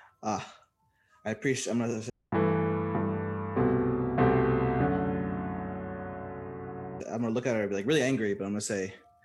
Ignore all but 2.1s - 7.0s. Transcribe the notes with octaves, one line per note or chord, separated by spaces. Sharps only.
G2 E3 A3
G2 E3 A3
C2 B2 A3 C4 G4
C2 B2 A3 C4 G4
F#2 D3 A3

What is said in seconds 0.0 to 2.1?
uh, I appreciate. I'm gonna.